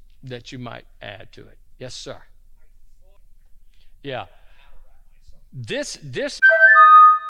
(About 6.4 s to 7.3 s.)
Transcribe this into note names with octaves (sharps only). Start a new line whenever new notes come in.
G6
E5
G6
A6
D#6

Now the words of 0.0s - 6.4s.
that you might add to it? Yes, sir. Yeah. This this